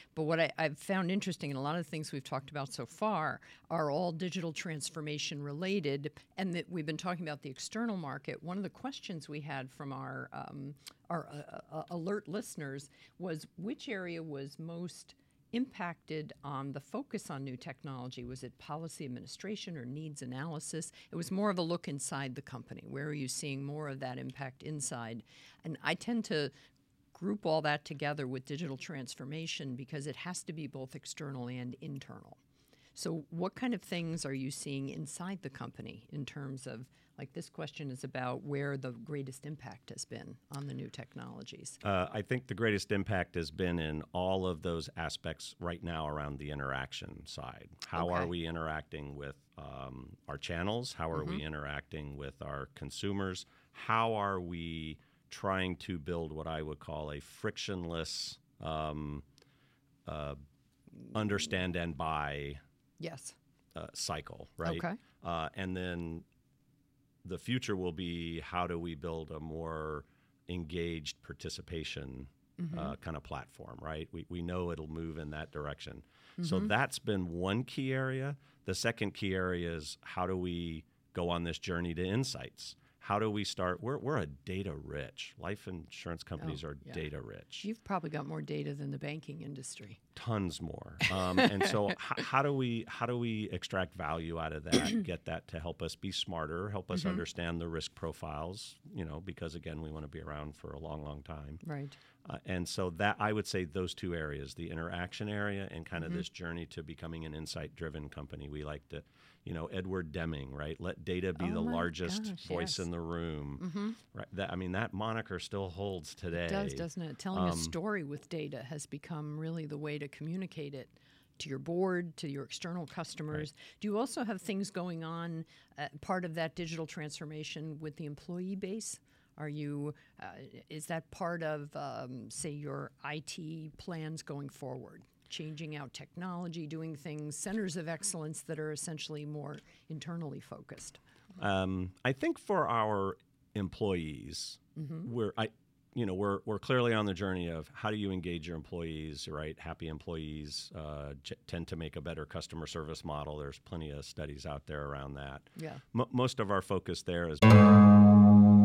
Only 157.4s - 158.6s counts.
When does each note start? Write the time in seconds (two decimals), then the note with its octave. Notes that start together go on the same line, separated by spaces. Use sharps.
157.42 A2
157.50 G#2